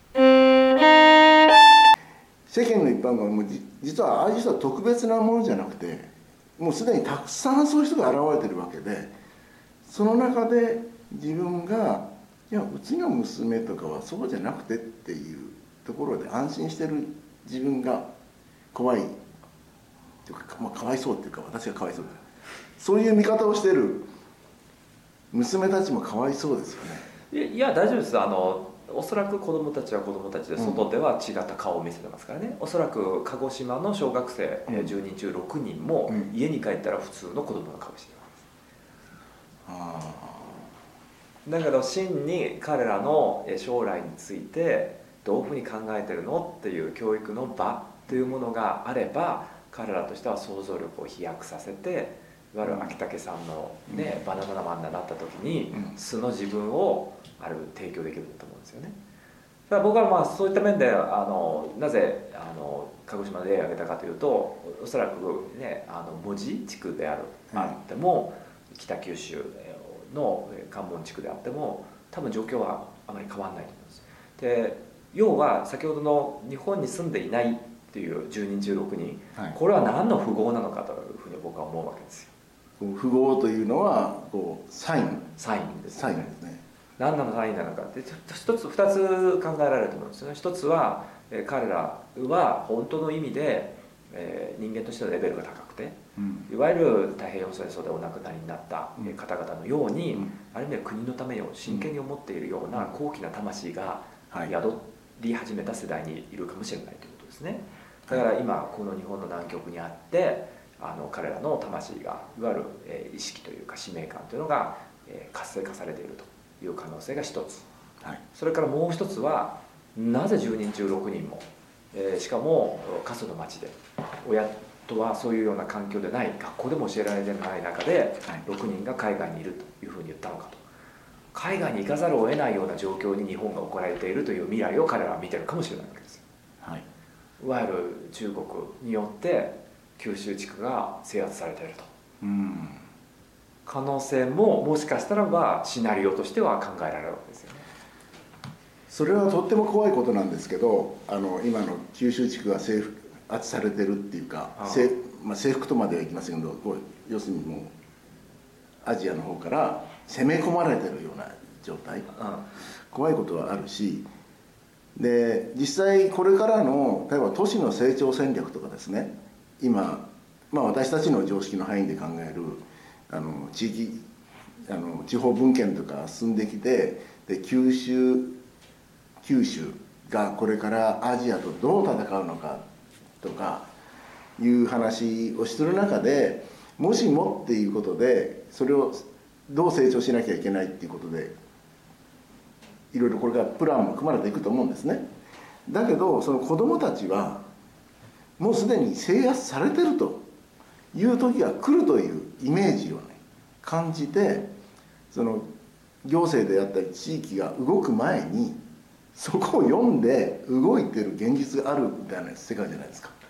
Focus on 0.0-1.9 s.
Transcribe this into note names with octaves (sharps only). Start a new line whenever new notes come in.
C4
D#4
A5